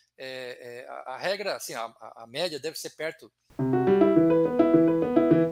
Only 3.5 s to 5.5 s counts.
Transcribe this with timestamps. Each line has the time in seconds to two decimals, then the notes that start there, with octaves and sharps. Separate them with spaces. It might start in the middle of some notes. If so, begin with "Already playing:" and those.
3.59 C3
3.73 F#4
3.87 G3
4.01 E4
4.16 E3
4.30 B4
4.45 B3
4.59 E4
4.74 E3
4.88 B4
5.02 B3
5.16 E4
5.31 E3